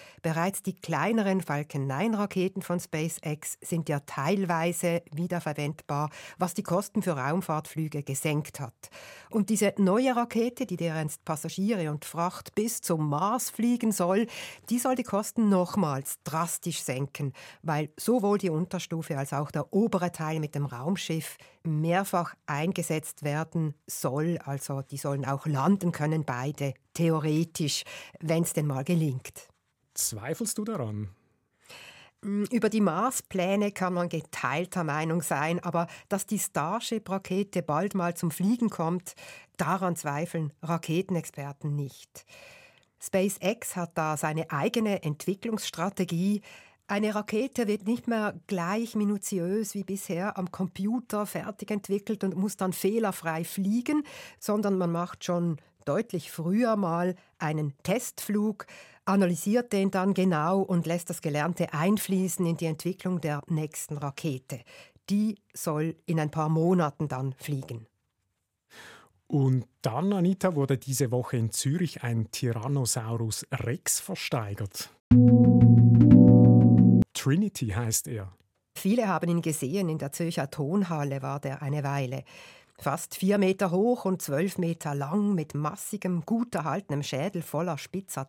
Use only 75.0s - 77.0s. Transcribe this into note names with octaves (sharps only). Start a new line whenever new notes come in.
A#2 B3
A#3
F#3
A#2
A#2
A#3
D4
F#3 B3
A#2
A#2
A#3
F#3